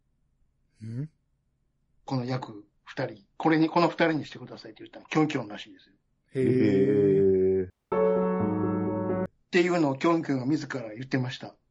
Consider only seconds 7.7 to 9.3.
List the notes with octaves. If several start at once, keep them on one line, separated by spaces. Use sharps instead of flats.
F#3 A4 C#5
F#3
G#2
F#3
F#3
F#3